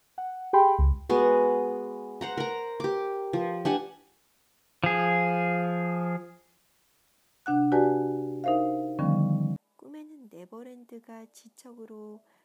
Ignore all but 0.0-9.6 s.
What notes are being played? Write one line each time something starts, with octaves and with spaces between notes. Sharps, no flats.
F#5
G4 G#4 G5 B5 C6
C#2
G#3 B3 F#4
C5 F#5 A#5
A#4 A#5
G4 D6
F3
D4 G4 F#5 G#5
F3 G#4
C3 D4 F#5 F#6
F#4 G4 B4 D5 G#5 A5
D#4 A#4 C5 E5 F5
D3 D#3 F3 G3 B3 C#4